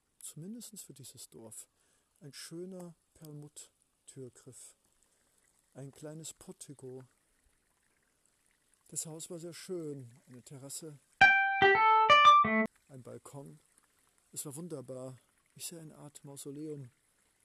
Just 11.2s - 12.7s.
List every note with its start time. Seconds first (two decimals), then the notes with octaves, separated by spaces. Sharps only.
11.21 G5
11.62 G4
11.75 A4
12.10 D5
12.25 D6
12.45 A3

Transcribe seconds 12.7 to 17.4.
ein Balkon. Es war wunderbar. Ich sehe eine Art Mausoleum